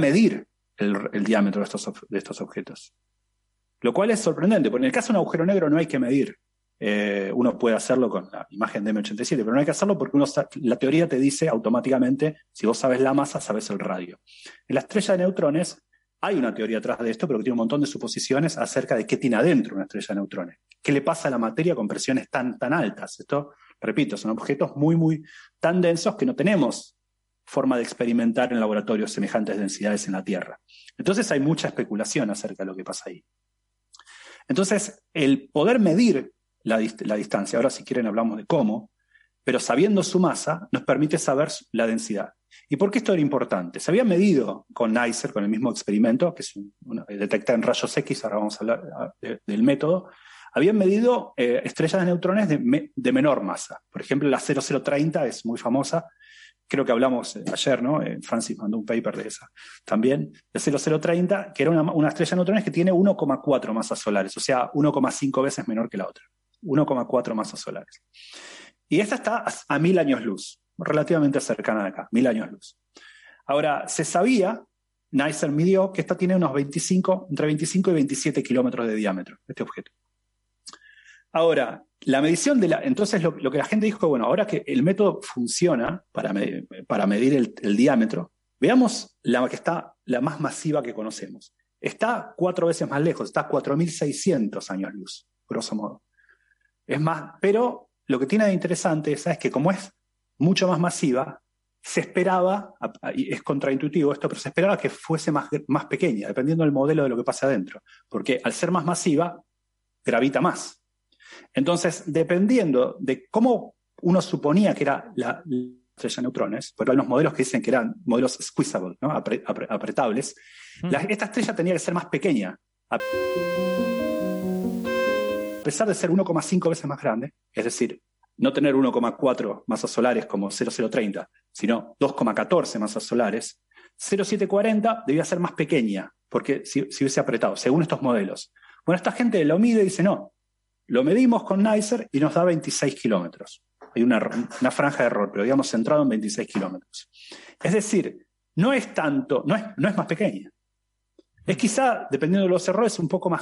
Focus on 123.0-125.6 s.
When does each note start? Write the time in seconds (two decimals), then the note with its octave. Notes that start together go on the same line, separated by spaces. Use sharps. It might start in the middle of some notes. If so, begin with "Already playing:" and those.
Already playing: C5
123.13 F#4
123.35 F3
123.56 F#3
123.77 A#3
123.99 D#4
124.20 F#3
124.42 F#3
124.63 A#3
124.85 F#4 C5
125.07 G#3
125.28 D#4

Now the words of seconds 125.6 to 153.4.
pesar de ser 1,5 veces más grande, es decir, no tener 1,4 masas solares como 0030, sino 2,14 masas solares, 0740 debía ser más pequeña, porque si, hubiese apretado, según estos modelos. Bueno, esta gente lo mide y dice, no, lo medimos con NICER y nos da 26 kilómetros. Hay una, franja de error, pero digamos centrado en 26 kilómetros. Es decir, no es tanto, no es, no es más pequeña. Es quizá, dependiendo de los errores, un poco más